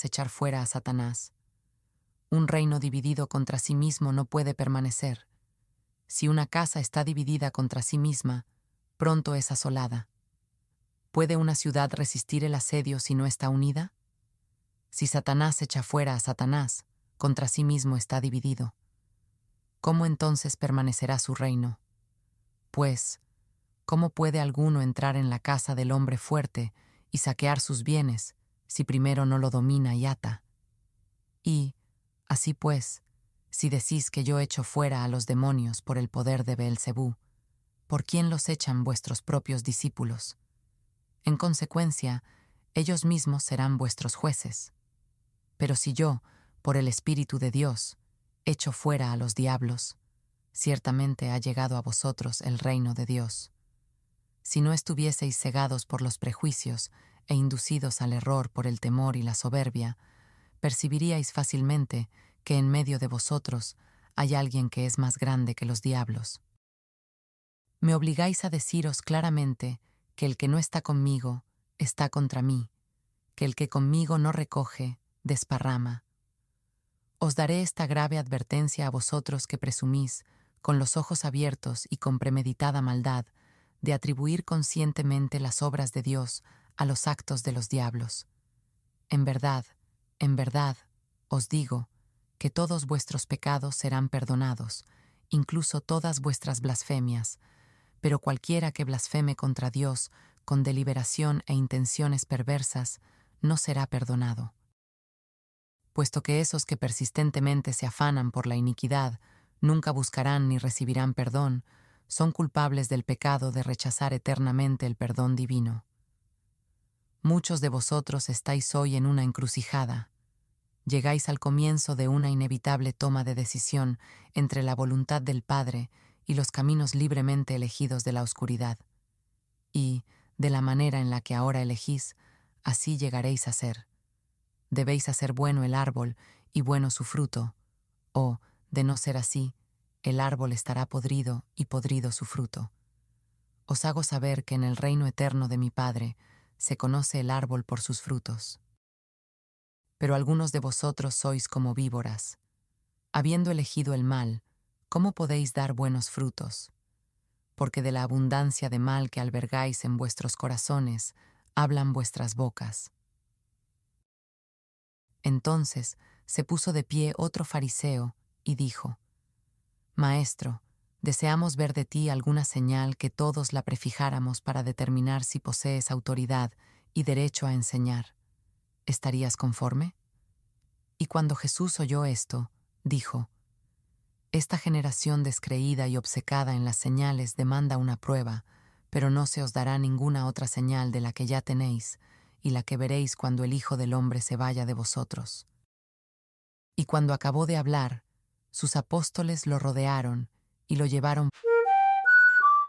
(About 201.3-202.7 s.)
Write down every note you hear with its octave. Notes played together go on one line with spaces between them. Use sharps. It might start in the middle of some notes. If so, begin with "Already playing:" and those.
A#4
G5
F#6
D6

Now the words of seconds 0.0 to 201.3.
echar fuera a Satanás? Un reino dividido contra sí mismo no puede permanecer. Si una casa está dividida contra sí misma, pronto es asolada. ¿Puede una ciudad resistir el asedio si no está unida? Si Satanás echa fuera a Satanás, contra sí mismo está dividido. ¿Cómo entonces permanecerá su reino? Pues, ¿Cómo puede alguno entrar en la casa del hombre fuerte y saquear sus bienes si primero no lo domina y ata? Y, así pues, si decís que yo echo fuera a los demonios por el poder de Beelzebú, ¿por quién los echan vuestros propios discípulos? En consecuencia, ellos mismos serán vuestros jueces. Pero si yo, por el Espíritu de Dios, echo fuera a los diablos, ciertamente ha llegado a vosotros el reino de Dios si no estuvieseis cegados por los prejuicios e inducidos al error por el temor y la soberbia, percibiríais fácilmente que en medio de vosotros hay alguien que es más grande que los diablos. Me obligáis a deciros claramente que el que no está conmigo está contra mí, que el que conmigo no recoge, desparrama. Os daré esta grave advertencia a vosotros que presumís, con los ojos abiertos y con premeditada maldad, de atribuir conscientemente las obras de Dios a los actos de los diablos. En verdad, en verdad, os digo, que todos vuestros pecados serán perdonados, incluso todas vuestras blasfemias, pero cualquiera que blasfeme contra Dios con deliberación e intenciones perversas, no será perdonado. Puesto que esos que persistentemente se afanan por la iniquidad nunca buscarán ni recibirán perdón, son culpables del pecado de rechazar eternamente el perdón divino. Muchos de vosotros estáis hoy en una encrucijada. Llegáis al comienzo de una inevitable toma de decisión entre la voluntad del Padre y los caminos libremente elegidos de la oscuridad. Y, de la manera en la que ahora elegís, así llegaréis a ser. Debéis hacer bueno el árbol y bueno su fruto, o, de no ser así, el árbol estará podrido y podrido su fruto. Os hago saber que en el reino eterno de mi Padre se conoce el árbol por sus frutos. Pero algunos de vosotros sois como víboras. Habiendo elegido el mal, ¿cómo podéis dar buenos frutos? Porque de la abundancia de mal que albergáis en vuestros corazones, hablan vuestras bocas. Entonces se puso de pie otro fariseo y dijo, Maestro, deseamos ver de ti alguna señal que todos la prefijáramos para determinar si posees autoridad y derecho a enseñar. ¿Estarías conforme? Y cuando Jesús oyó esto, dijo, Esta generación descreída y obcecada en las señales demanda una prueba, pero no se os dará ninguna otra señal de la que ya tenéis, y la que veréis cuando el Hijo del Hombre se vaya de vosotros. Y cuando acabó de hablar, sus apóstoles lo rodearon y lo llevaron